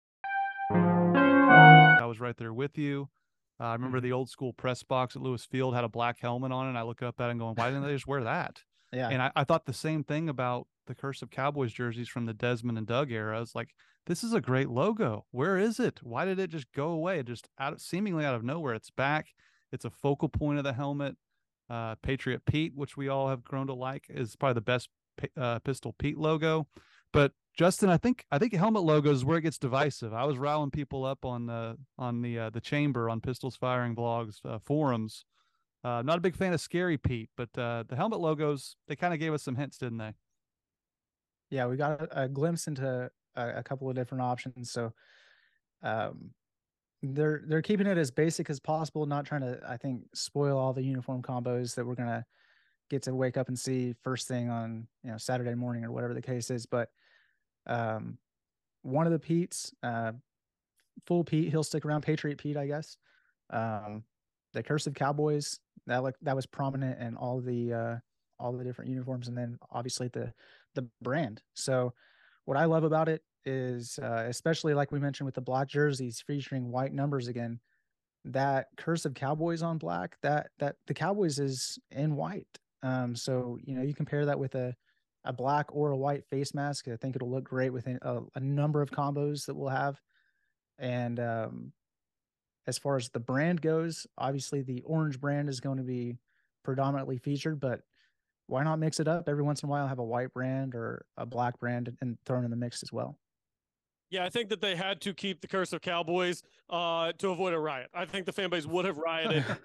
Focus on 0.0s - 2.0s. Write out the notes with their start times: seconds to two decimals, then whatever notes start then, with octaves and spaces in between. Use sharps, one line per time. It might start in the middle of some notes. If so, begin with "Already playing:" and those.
0.24 G5
0.70 G#2 F3
1.14 C#4 C5
1.49 D#3 E3 A#3 F#5